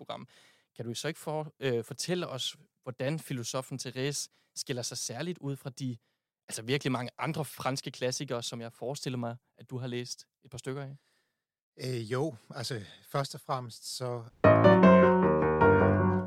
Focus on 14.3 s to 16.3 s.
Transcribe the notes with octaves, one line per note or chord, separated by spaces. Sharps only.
A1 D#5
F#3 D5
F#2 C5
F#3
D#2
D#2
G1 A#4
G1
F#3